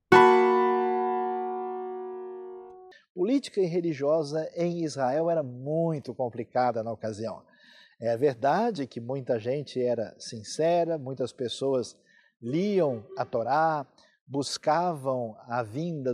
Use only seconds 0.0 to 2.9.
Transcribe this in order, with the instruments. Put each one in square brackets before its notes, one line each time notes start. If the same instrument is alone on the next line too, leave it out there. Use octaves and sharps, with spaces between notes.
[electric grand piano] A#3 A5 B5 [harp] F#4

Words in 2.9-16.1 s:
política e religiosa em Israel era muito complicada na ocasião. É verdade que muita gente era sincera, muitas pessoas liam a Torá, buscavam a vinda